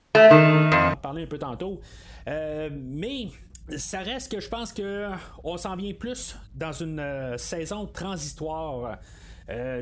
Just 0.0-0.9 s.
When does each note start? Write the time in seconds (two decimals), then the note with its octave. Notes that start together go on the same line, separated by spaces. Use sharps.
0.15 A3
0.31 D#3
0.72 F2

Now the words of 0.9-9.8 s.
reparler un peu tantôt. Euh, mais ça reste que je pense que on s'en vient plus dans une saison transitoire. Euh,